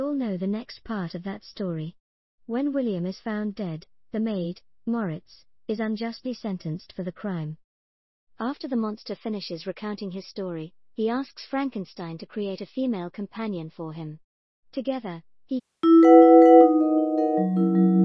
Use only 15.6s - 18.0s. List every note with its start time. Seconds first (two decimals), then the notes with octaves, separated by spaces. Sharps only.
15.83 E4
16.03 B4 F#5
16.22 E4
16.42 B4 F#5
16.61 D#4
16.80 A#4 D#5 F#5
16.98 D#4
17.18 A#4 D#5 F#5
17.37 F#3
17.56 C#4 E4 A#4
17.75 F#3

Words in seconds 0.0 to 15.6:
all know the next part of that story. When William is found dead, the maid, Moritz, is unjustly sentenced for the crime. After the monster finishes recounting his story, he asks Frankenstein to create a female companion for him. Together, he